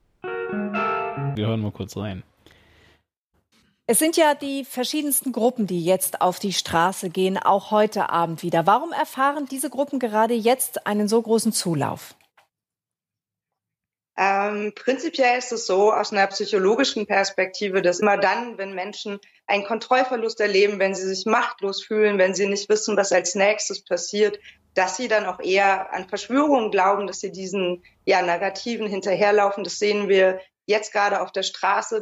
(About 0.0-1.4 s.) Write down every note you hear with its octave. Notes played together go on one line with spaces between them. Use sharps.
F#4 A#4
G#3 F#4
G4 A4 A#4 E5 F5
C#3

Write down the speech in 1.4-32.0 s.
Wir hören mal kurz rein. Es sind ja die verschiedensten Gruppen, die jetzt auf die Straße gehen, auch heute Abend wieder. Warum erfahren diese Gruppen gerade jetzt einen so großen Zulauf? Ähm, prinzipiell ist es so aus einer psychologischen Perspektive, dass immer dann, wenn Menschen einen Kontrollverlust erleben, wenn sie sich machtlos fühlen, wenn sie nicht wissen, was als nächstes passiert, dass sie dann auch eher an Verschwörungen glauben, dass sie diesen ja, Narrativen hinterherlaufen. Das sehen wir jetzt gerade auf der Straße.